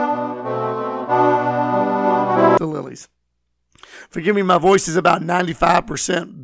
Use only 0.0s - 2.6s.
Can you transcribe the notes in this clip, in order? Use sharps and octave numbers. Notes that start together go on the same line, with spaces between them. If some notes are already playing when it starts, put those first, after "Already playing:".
Already playing: B3 D4
B2
B2 A3 C4
B2
B2 B3 D4
B2
G3
B2
F#4
G3 C4 E4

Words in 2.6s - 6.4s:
the lilies. Forgive me, my voice is about 95%